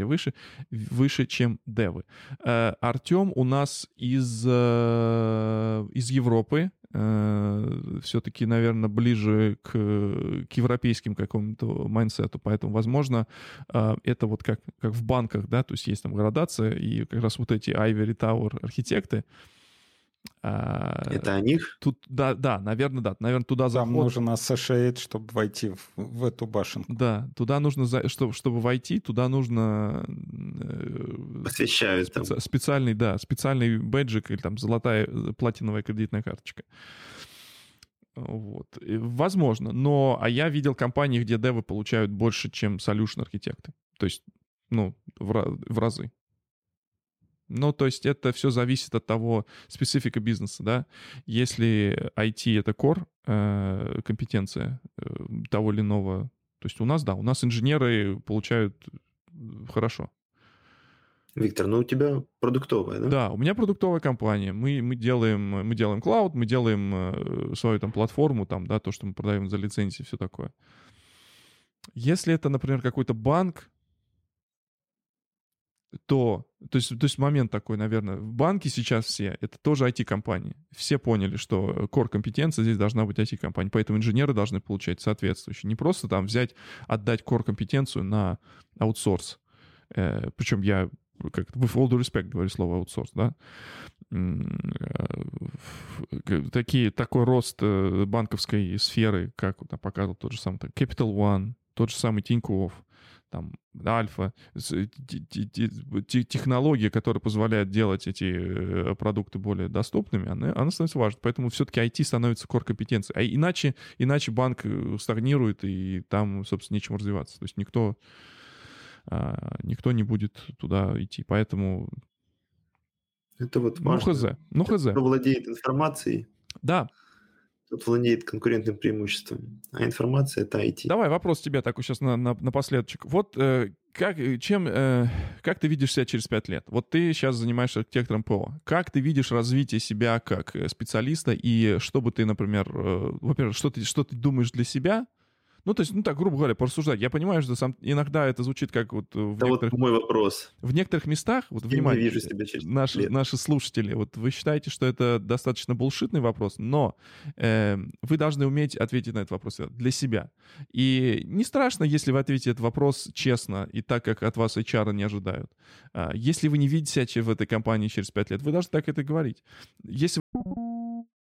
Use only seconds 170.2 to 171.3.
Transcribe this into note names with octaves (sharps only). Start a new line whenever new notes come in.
B3
G3
F#3
C#4
A#3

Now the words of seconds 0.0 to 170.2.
выше, выше, чем девы. Э, Артем у нас из, э, из Европы, все-таки, наверное, ближе к, к европейским какому-то майнсету, поэтому, возможно, это вот как, как в банках, да, то есть есть там градация, и как раз вот эти Ivory Tower архитекты, Это о них? Тут, да, да, наверное, да. Наверное, туда заход... Там нужен associate, чтобы войти в, в эту башенку. Да, туда нужно, чтобы, чтобы войти, туда нужно... Э, Посвящают специ... там. Специальный, да, специальный бэджик или там золотая, платиновая кредитная карточка. Вот. Возможно, но... А я видел компании, где девы получают больше, чем solution архитекты. То есть, ну, в, в разы. Ну, то есть это все зависит от того, специфика бизнеса, да. Если IT— это core, э, компетенция э, того или иного, то есть у нас, да, у нас инженеры получают э, хорошо. Виктор, ну у тебя продуктовая, да? Да, у меня продуктовая компания. Мы, мы делаем, мы делаем клауд, мы делаем э, свою там платформу, там, да, то, что мы продаем за лицензии, все такое. Если это, например, какой-то банк, то, то есть, то есть момент такой, наверное, в банке сейчас все, это тоже IT-компании. Все поняли, что core компетенция здесь должна быть IT-компания, поэтому инженеры должны получать соответствующие. Не просто там взять, отдать core компетенцию на аутсорс. Э, причем я как with all due respect говорю слово аутсорс, да, э, такие, такой рост э, банковской сферы, как вот, показывал тот же самый Capital One, тот же самый Тинькофф, там, альфа, технология, которая позволяет делать эти э, продукты более доступными, она, она становится важной. Поэтому все-таки IT становится core-компетенцией. А иначе, иначе банк э, стагнирует, и там, собственно, нечем развиваться. То есть никто, а, никто не будет туда идти. Поэтому... Это вот важно. Ну, хз. Ну, хз. Кто владеет информацией. Да, владеет конкурентным преимуществом. А информация— это IT. Давай вопрос тебе такой сейчас на, на, напоследочек. Вот э, как, чем, э, как ты видишь себя через пять лет? Вот ты сейчас занимаешься архитектором ПО. Как ты видишь развитие себя как э, специалиста и что бы ты, например, э, во-первых, что ты, что ты думаешь для себя, Ну, то есть, ну так, грубо говоря, порассуждать. Я понимаю, что сам иногда это звучит как вот в Это некоторых... вот мой вопрос. В некоторых местах, вот Я внимание, вижу себя через наши, лет. наши слушатели, вот вы считаете, что это достаточно булшитный вопрос, но э, вы должны уметь ответить на этот вопрос для себя. И не страшно, если вы ответите этот вопрос честно и так, как от вас HR не ожидают. А, Если вы не видите себя в этой компании через 5 лет, вы должны так это говорить. Если